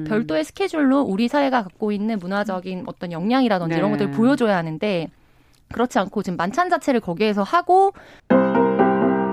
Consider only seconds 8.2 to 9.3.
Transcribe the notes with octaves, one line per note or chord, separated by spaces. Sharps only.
C2 C5
C2 A#4
C2 G4
C2